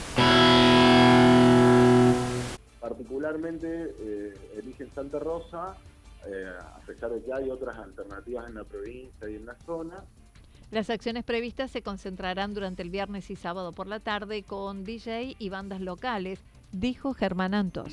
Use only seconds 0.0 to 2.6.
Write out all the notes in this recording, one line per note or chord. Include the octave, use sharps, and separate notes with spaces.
B2 E4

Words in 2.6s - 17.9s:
particularmente eh, eligen Santa Rosa, eh, a pesar de que hay otras alternativas en la provincia y en la zona, las acciones previstas se concentrarán durante el viernes y sábado por la tarde con DJ y bandas locales, dijo Germán Antos.